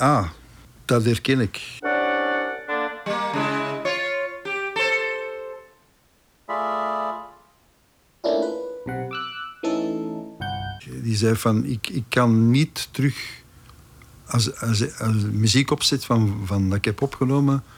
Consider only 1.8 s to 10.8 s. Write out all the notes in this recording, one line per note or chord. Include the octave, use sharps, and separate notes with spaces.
C2 C#4 D4 D5 F#5
D3 A#3 D4
G3 A#3
C#3 G#3 E4
F4 C#5
G4
A4 C5
A3 F4 G#4 D5 E5 B5
A3 A#3 C#4 D4 E4 F4
B4
B1 C3 F#5
D6 E6 F#6
E3 A3 C#4 D#4 A4
G1 C2 F#5 G6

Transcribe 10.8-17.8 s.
Die zei van... Ik, ik kan niet terug als, als, als muziek opzet van, van dat ik heb opgenomen,